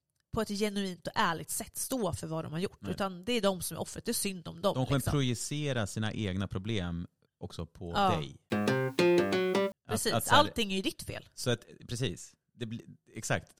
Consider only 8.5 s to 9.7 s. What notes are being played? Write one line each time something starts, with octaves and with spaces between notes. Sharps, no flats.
G#2
C3
F3
G2
F#3
G3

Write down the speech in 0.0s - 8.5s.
på ett genuint och ärligt sätt stå för vad de har gjort. Nej. Utan det är de som är offret, det är synd om dem. De kommer liksom. projicera sina egna problem också på Ja, dig.